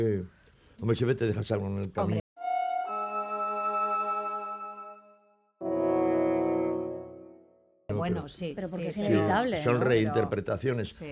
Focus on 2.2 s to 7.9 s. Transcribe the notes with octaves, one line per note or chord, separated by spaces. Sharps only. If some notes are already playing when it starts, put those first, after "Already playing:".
F5 F#5
G#3 E6
F2 B2 F#3 E4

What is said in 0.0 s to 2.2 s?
Sí. Hombre, siempre te dejas algo en el camino.